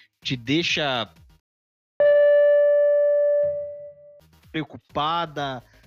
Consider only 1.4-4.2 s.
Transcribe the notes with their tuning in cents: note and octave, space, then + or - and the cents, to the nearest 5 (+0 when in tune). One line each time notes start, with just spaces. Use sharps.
D5 -15